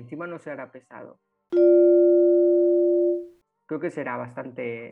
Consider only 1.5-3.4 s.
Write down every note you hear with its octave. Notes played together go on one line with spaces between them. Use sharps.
F4 D5